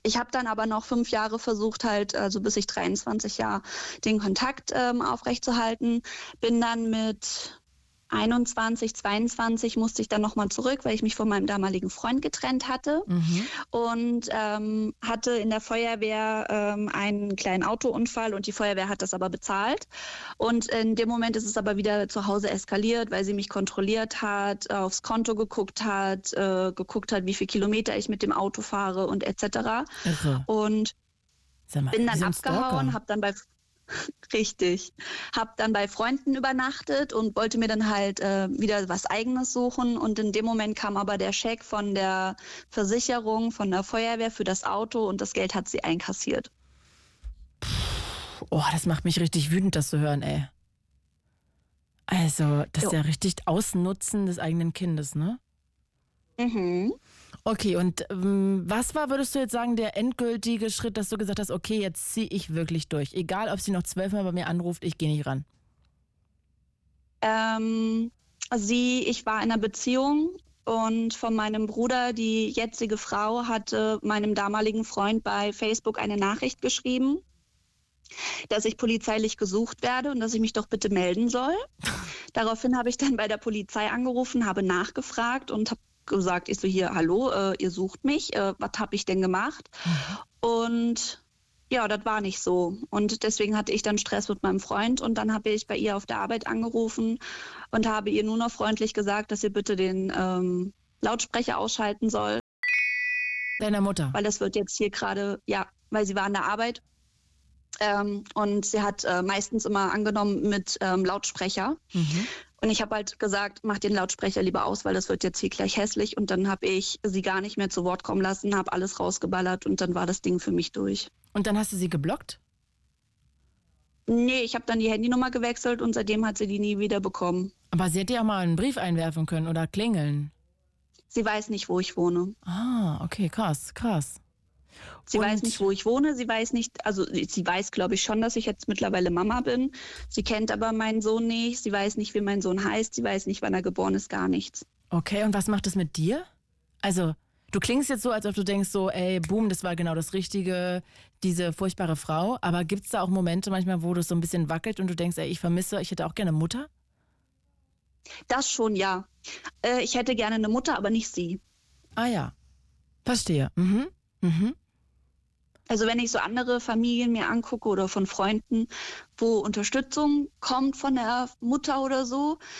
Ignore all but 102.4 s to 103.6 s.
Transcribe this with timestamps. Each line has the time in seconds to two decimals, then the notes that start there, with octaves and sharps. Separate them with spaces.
102.63 B6
102.68 D#7
102.73 C#7
102.79 D#7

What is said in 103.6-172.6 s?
Deiner Mutter. Weil das wird jetzt hier gerade, ja, weil sie war an der Arbeit. Ähm, und sie hat äh, meistens immer angenommen mit ähm, Lautsprecher. Mhm. Und ich habe halt gesagt, mach den Lautsprecher lieber aus, weil das wird jetzt hier gleich hässlich. Und dann habe ich sie gar nicht mehr zu Wort kommen lassen, habe alles rausgeballert und dann war das Ding für mich durch. Und dann hast du sie geblockt? Nee, ich habe dann die Handynummer gewechselt und seitdem hat sie die nie wieder bekommen. Aber sie hätte ja mal einen Brief einwerfen können oder klingeln. Sie weiß nicht, wo ich wohne. Ah, okay, krass, krass. Sie Und- weiß nicht, wo ich wohne. Sie weiß nicht, also sie weiß, glaube ich, schon, dass ich jetzt mittlerweile Mama bin. Sie kennt aber meinen Sohn nicht. Sie weiß nicht, wie mein Sohn heißt. Sie weiß nicht, wann er geboren ist, gar nichts. Okay, und was macht es mit dir? Also, du klingst jetzt so, als ob du denkst so, ey, boom, das war genau das Richtige, diese furchtbare Frau. Aber gibt's da auch Momente manchmal, wo du so ein bisschen wackelt und du denkst, ey, ich vermisse, ich hätte auch gerne Mutter? Das schon, ja. Äh, ich hätte gerne eine Mutter, aber nicht sie. Ah ja, verstehe. Mhm. Mhm. Also wenn ich so andere Familien mir angucke oder von Freunden, wo Unterstützung kommt von der Mutter oder so,